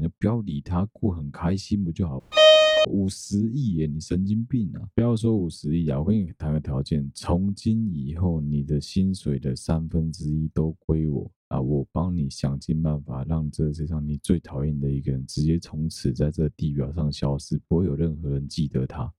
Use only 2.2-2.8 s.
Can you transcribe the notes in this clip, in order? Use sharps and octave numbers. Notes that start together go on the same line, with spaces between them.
D#5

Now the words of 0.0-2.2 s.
就不要理他，过很开心不就好？